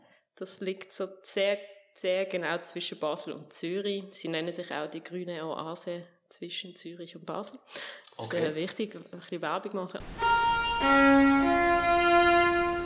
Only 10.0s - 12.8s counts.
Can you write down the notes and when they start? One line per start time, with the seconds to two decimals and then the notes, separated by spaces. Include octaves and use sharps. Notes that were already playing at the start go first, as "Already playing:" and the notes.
10.20 A#4
10.81 C#4
11.41 F4
11.82 F4